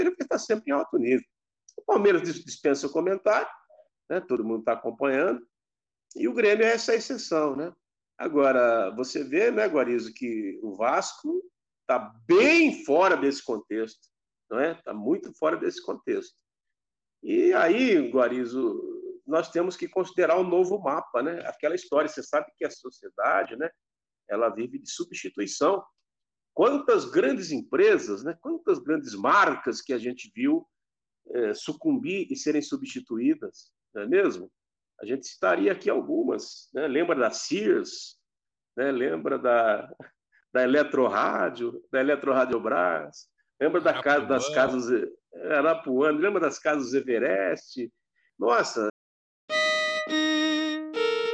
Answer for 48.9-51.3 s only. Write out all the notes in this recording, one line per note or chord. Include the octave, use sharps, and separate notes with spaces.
D#5 B6
D#4 A#6
A4 A#4